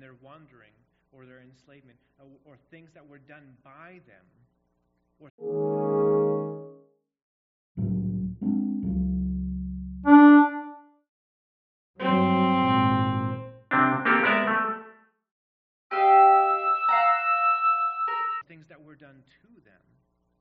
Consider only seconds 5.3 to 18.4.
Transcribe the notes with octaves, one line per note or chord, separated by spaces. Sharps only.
D#3 G#3 A#3 C#4 G#4
C2 A2 F#3
G#3 C4 D4
C#2 F#3
D4
G2 F#3 C4
G#1 A#2
C3 C4 D4
A#3 C4 G4 A4
G#3 B3 A#4 D5 E5
A3
G4 D#5 F5 E6
F5 F#5 A#5
A#4